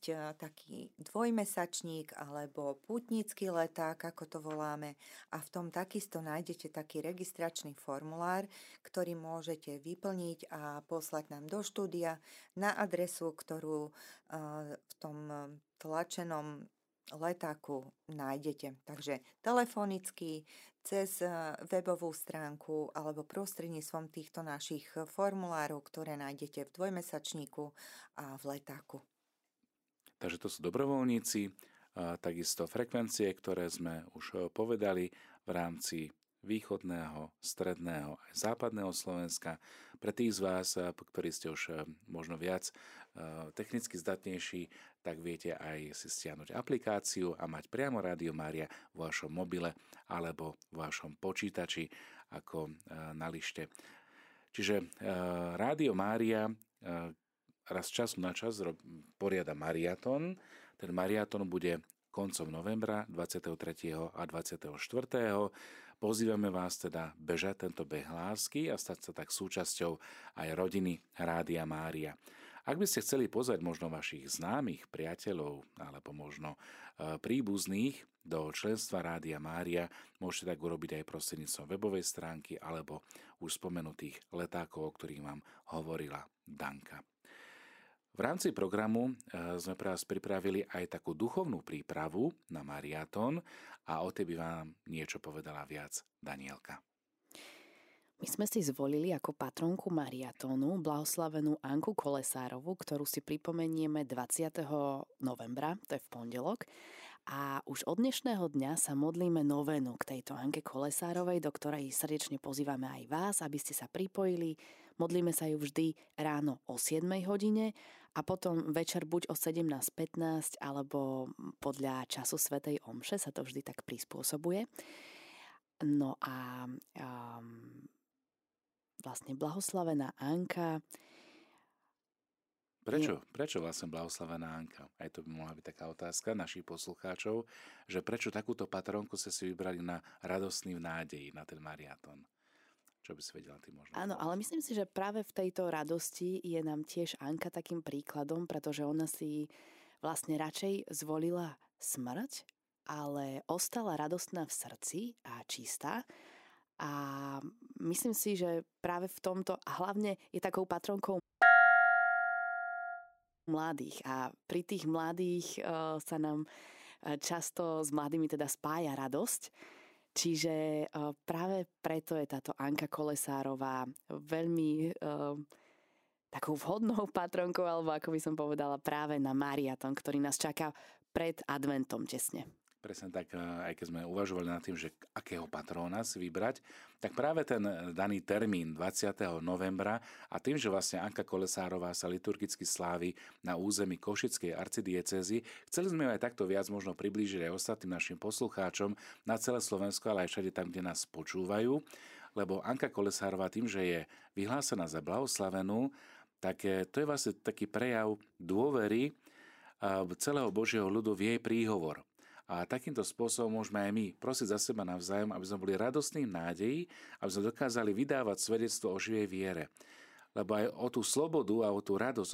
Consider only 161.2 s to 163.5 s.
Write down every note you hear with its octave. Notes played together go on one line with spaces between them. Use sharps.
F5 F#5 F6 G#6 A#6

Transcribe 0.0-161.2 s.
uh, taký dvojmesačník alebo putnícky leták, ako to voláme, a v tom takisto nájdete taký registračný formulár, ktorý môžete vyplniť a poslať nám do štúdia na adresu, ktorú v tom eh, tlačenom letáku nájdete. Takže telefonicky, cez eh, webovú stránku alebo prostredníctvom týchto našich formulárov, ktoré nájdete v dvojmesačníku a v letáku. Takže to sú dobrovoľníci, takisto frekvencie, ktoré sme už eh, povedali v rámci východného, stredného aj západného Slovenska. Pre tých z vás, eh, ktorí ste už eh, možno viac eh, technicky zdatnejší, tak viete aj si stiahnuť aplikáciu a mať priamo Rádio Mária v vašom mobile alebo v vašom počítači ako na lište. Čiže Rádio Mária raz času na čas poriada mariaton. Ten mariaton bude koncom novembra 23. a 24. Pozývame vás teda bežať tento beh lásky a stať sa tak súčasťou aj rodiny Rádia Mária. Ak by ste chceli pozvať možno vašich známych, priateľov alebo možno e, príbuzných do členstva Rádia Mária, môžete tak urobiť aj prostredníctvom webovej stránky alebo už spomenutých letákov, o ktorých vám hovorila Danka. V rámci programu e, sme pre vás pripravili aj takú duchovnú prípravu na mariatón a o tej by vám niečo povedala viac Danielka. My sme si zvolili ako patronku mariatónu blahoslavenú Anku Kolesárovu, ktorú si pripomenieme 20. novembra, to je v pondelok. A už od dnešného dňa sa modlíme novenu k tejto Anke Kolesárovej, do ktorej srdečne pozývame aj vás, aby ste sa pripojili. Modlíme sa ju vždy ráno o 7 hodine a potom večer buď o 17.15 alebo podľa času Svetej Omše sa to vždy tak prispôsobuje. No a um, vlastne blahoslavená Anka Prečo? Prečo vlastne blahoslavená Anka? Aj to by mohla byť taká otázka našich poslucháčov, že prečo takúto patronku ste si vybrali na radostný v nádeji, na ten mariaton? Čo by si vedela ty možno? Áno, ale myslím si, že práve v tejto radosti je nám tiež Anka takým príkladom, pretože ona si vlastne radšej zvolila smrť, ale ostala radostná v srdci a čistá. A myslím si, že práve v tomto, a hlavne je takou patronkou